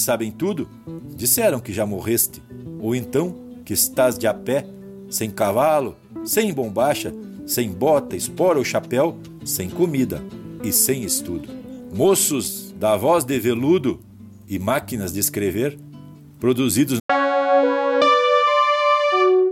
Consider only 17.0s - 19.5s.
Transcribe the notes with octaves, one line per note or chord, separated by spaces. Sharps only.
C#4 F#5
B4
D5
C6
F#4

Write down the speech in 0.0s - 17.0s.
sabem tudo, disseram que já morreste, ou então que estás de a pé, sem cavalo, sem bombacha, sem bota, espora ou chapéu, sem comida e sem estudo. Moços da voz de veludo e máquinas de escrever, produzidos